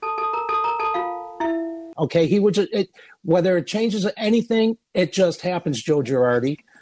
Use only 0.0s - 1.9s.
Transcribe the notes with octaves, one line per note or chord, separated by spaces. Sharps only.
A4 A5
A4 A5
A#4 A#5
A4 A5
A#4 A#5
A4 A5
F4 F5
E4 E5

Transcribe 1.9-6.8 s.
Okay, he would just it, whether it changes anything, it just happens. Joe Girardi.